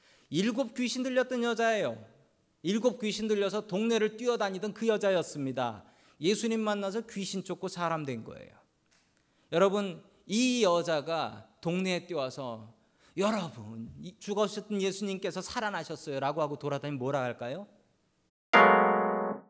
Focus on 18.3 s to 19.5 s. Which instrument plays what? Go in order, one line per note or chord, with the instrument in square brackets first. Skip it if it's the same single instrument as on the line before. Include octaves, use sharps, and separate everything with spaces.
[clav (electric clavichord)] F#3 G#3 A3 B3 A#4 F5